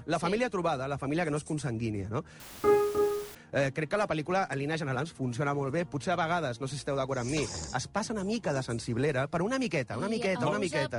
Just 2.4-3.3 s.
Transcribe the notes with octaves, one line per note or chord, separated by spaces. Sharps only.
G#4
G#4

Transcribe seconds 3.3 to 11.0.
Eh, crec que la pel·lícula, en línies generals, funciona molt bé. Potser a vegades, no sé si esteu d'acord amb mi, es passa una mica de sensiblera, però una miqueta, una I miqueta, una abusa, miqueta.